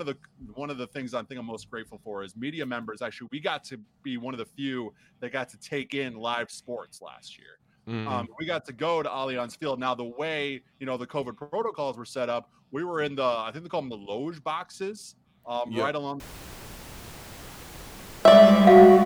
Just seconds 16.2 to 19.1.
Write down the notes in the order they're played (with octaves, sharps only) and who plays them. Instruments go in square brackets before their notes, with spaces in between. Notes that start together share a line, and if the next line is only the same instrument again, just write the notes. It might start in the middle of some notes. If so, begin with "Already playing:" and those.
[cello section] G3 G#3 [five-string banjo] D5 E5
[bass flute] F#4 [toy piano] F5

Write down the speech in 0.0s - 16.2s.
the one of the things i think i'm most grateful for is media members actually we got to be one of the few that got to take in live sports last year. Mm. um, we got to go to allianz field. Now the way you know the covid protocols were set up we were in the i think they call them the loge boxes um, yep. right along